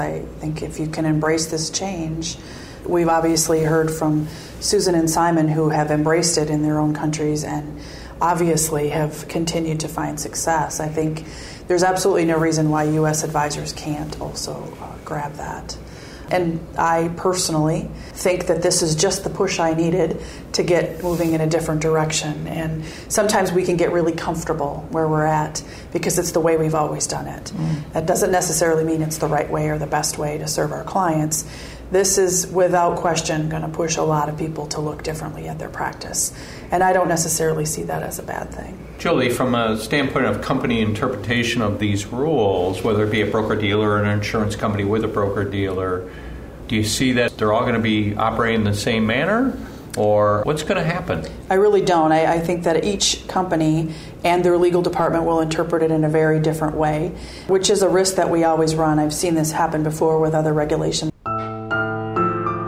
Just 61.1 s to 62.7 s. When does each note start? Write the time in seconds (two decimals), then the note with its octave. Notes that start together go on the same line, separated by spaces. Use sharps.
61.26 A2 E6
61.71 A2 F6
62.16 F3 E6
62.46 D6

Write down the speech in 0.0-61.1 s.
I think if you can embrace this change, we've obviously heard from Susan and Simon who have embraced it in their own countries and obviously have continued to find success. I think there's absolutely no reason why U.S. advisors can't also uh, grab that. And I personally think that this is just the push I needed to get moving in a different direction. And sometimes we can get really comfortable where we're at because it's the way we've always done it. Mm. That doesn't necessarily mean it's the right way or the best way to serve our clients this is without question going to push a lot of people to look differently at their practice. And I don't necessarily see that as a bad thing. Julie, from a standpoint of company interpretation of these rules, whether it be a broker dealer or an insurance company with a broker dealer, do you see that they're all going to be operating in the same manner? Or what's going to happen? I really don't. I, I, think that each company and their legal department will interpret it in a very different way, which is a risk that we always run. I've seen this happen before with other regulation